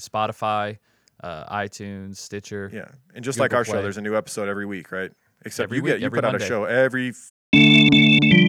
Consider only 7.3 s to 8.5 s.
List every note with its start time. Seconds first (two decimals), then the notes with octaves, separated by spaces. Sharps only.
7.53 D3 A3
7.92 D3 A3
8.22 A3
8.30 F3 G3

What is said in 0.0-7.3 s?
Spotify, uh, iTunes, Stitcher. Yeah, and just like Google our show, there's a new episode every week, right? Except Every you week, get you put out a show every